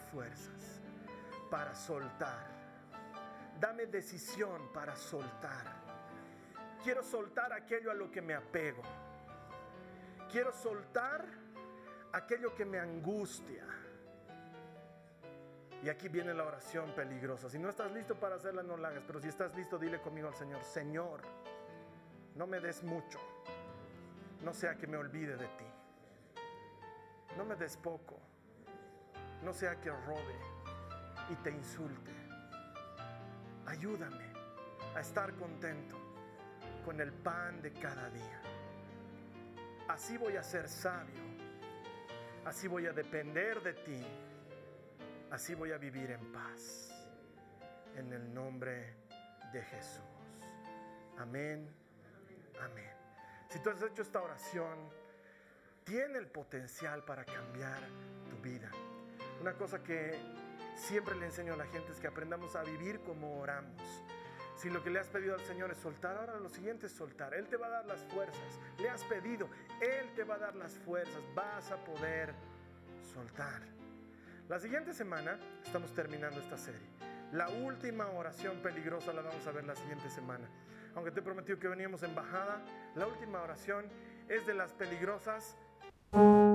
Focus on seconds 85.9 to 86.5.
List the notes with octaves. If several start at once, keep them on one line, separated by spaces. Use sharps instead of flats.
G#3